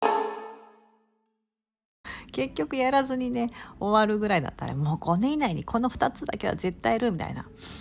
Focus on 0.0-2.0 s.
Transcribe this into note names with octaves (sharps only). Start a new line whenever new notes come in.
A3 G#4 A4